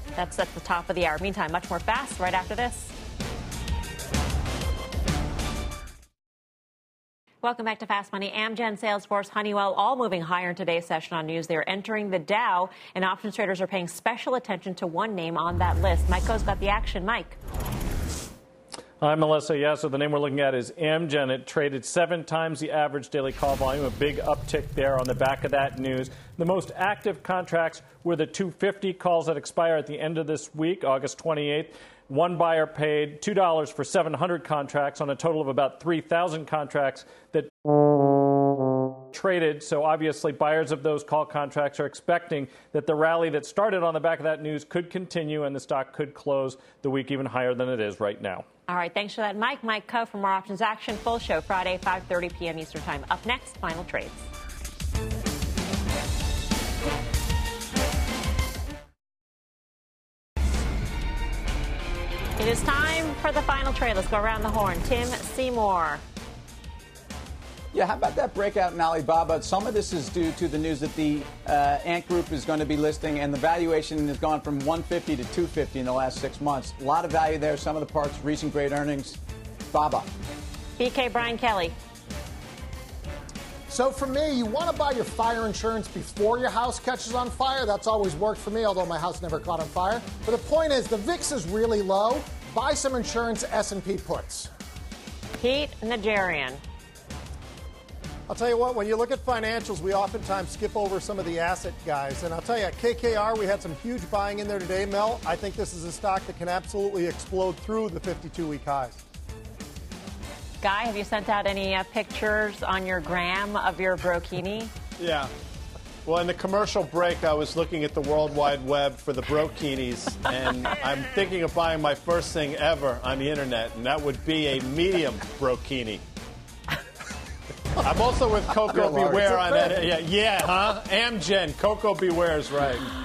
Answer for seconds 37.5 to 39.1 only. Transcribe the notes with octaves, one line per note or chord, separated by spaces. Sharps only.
D3
C#3
C3